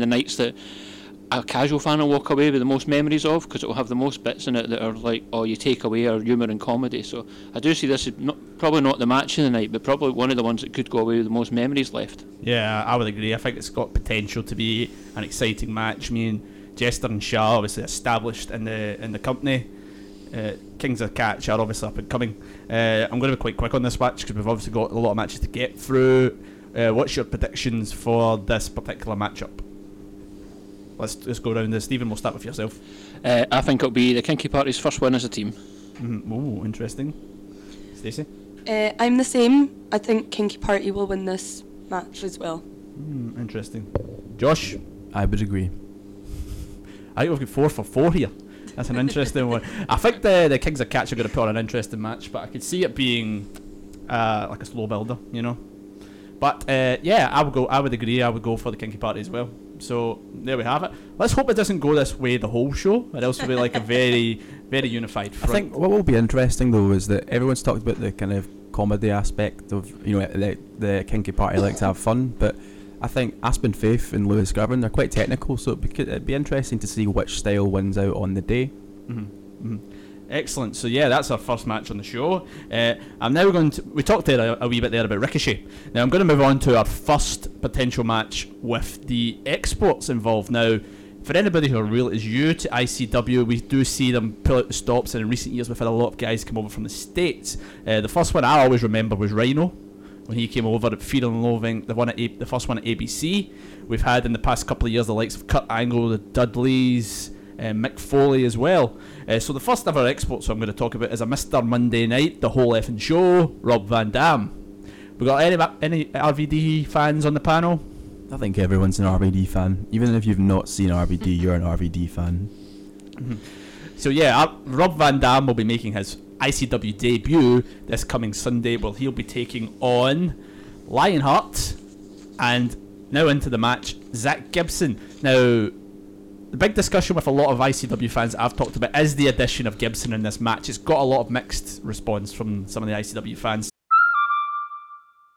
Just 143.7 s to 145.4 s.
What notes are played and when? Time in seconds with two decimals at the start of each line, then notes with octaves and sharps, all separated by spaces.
143.91 E6
143.98 F6
144.14 D6
144.29 D6